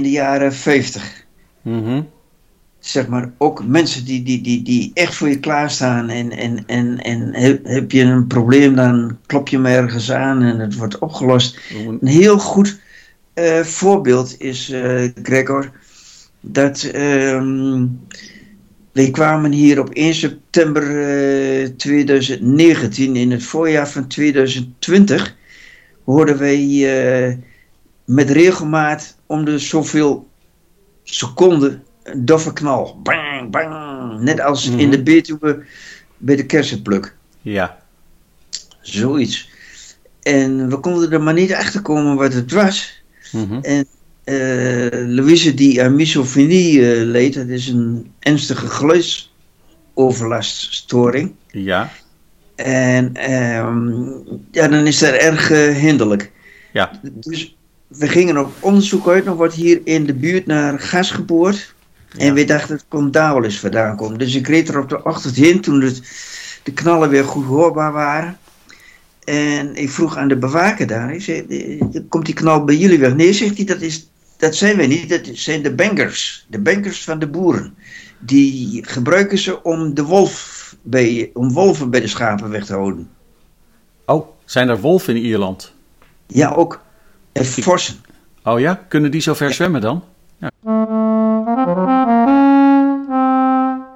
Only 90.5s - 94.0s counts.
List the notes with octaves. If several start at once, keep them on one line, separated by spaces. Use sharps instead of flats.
A3
A3
A#3
C4
F3
F#3
C4
A#3
C#4
C4